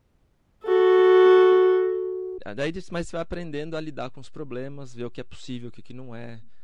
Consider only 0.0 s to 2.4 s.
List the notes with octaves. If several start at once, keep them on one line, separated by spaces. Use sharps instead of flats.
F#4 A4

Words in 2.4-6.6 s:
daí, mas você vai aprendendo a lidar com os problemas, ver o que é possível, o que que não é,